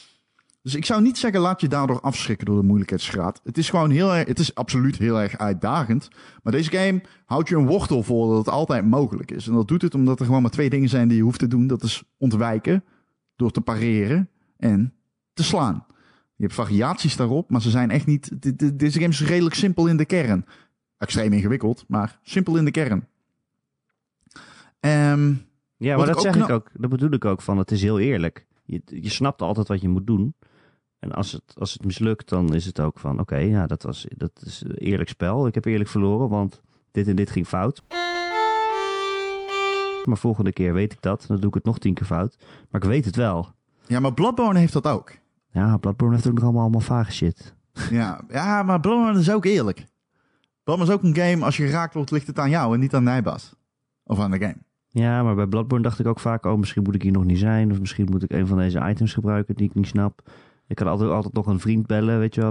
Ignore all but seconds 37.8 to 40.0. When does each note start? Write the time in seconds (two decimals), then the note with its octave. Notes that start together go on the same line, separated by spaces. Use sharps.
37.92 F4
38.31 A4
38.71 G4
39.49 G4